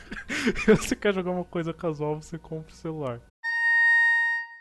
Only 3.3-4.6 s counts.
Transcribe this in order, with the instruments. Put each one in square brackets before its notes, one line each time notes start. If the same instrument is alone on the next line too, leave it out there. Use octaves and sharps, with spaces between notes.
[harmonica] A#5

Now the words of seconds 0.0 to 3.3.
Se você quer jogar uma coisa casual, você compra o celular.